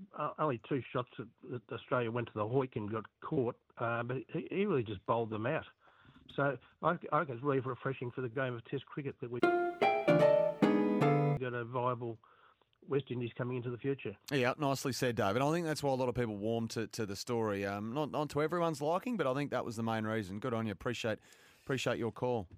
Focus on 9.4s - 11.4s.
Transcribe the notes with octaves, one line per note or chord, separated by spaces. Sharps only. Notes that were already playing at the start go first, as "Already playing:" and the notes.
F4
G#4 E5 G5
D2 E3 D4 F4 D5
A4 D5 D#5 F5 A5
G#3 B3 D4 D#4 G#4
D3 B3 D4 G#4 A4 F5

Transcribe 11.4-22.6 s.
got a viable West Indies coming into the future. Yeah, nicely said, David. I think that's why a lot of people warm to, to the story. Um, not not to everyone's liking, but I think that was the main reason. Good on you. Appreciate appreciate your call.